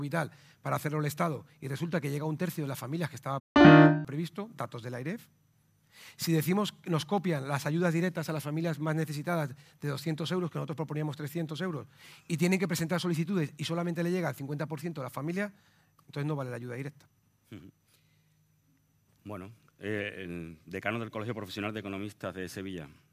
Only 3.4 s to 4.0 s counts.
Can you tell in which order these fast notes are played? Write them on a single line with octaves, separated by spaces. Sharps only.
D4 F4 D#3